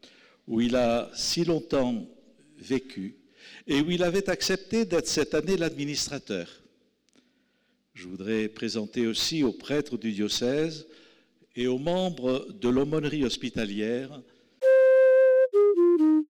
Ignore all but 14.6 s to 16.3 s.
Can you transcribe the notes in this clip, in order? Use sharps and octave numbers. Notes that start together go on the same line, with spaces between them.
C5
G#4
F4
D#4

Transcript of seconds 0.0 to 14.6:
où il a si longtemps vécu et où il avait accepté d'être cette année l'administrateur. Je voudrais présenter aussi aux prêtres du diocèse et aux membres de l'aumônerie hospitalière